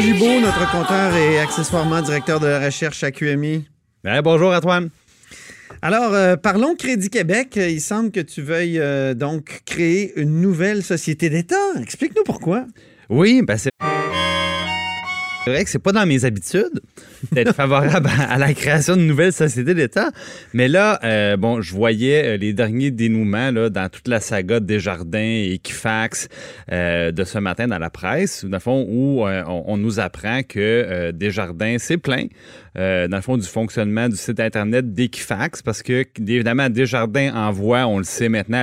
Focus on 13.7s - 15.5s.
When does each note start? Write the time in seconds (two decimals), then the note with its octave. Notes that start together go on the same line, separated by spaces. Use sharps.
13.81 D3 D#3 G4 D6
14.11 F2 D#4 C#5 C6 G6 G#6
14.65 F#5 A#5
15.05 F#5 C#6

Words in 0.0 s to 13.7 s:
Gibault, notre compteur et accessoirement directeur de la recherche à QMI. Ben, bonjour Antoine. Alors, euh, parlons Crédit Québec. Il semble que tu veuilles euh, donc créer une nouvelle société d'État. Explique-nous pourquoi. Oui, ben c'est